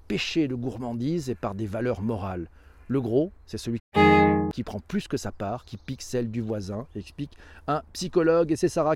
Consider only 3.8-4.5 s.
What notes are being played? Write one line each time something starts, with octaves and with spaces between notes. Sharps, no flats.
F2 D#3 G#3 G#4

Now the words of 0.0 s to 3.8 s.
péché de gourmandise et par des valeurs morales. Le gros, c'est celui